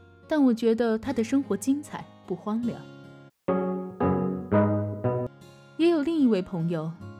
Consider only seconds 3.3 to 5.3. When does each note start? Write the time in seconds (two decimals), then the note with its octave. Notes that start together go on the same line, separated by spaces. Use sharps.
3.48 F#3 C#4 G#4
4.00 F#2 C#3 B3 G#4
4.52 G#2 G#3 D#4 B4 D#5
5.04 B2 B3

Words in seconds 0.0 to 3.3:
但我觉得他的生活精彩不荒凉。